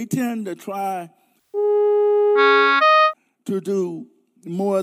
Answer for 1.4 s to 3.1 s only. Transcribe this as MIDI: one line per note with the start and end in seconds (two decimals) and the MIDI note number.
1.56 2.69 68
2.37 2.76 61
2.81 3.07 75